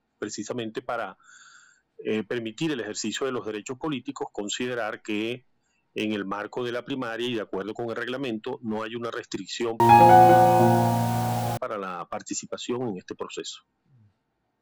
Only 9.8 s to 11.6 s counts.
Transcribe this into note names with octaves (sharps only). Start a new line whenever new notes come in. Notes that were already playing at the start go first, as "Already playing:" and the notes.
Already playing: A#2 A#5
G#5
F3 G#5
F#5
F3 F#5
A#2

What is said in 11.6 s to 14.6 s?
para la participación en este proceso.